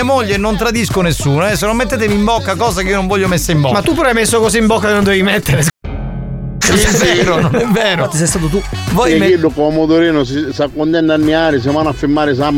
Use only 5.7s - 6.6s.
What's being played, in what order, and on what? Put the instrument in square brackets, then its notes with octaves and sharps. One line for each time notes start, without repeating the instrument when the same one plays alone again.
[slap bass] F1 C#2 C#3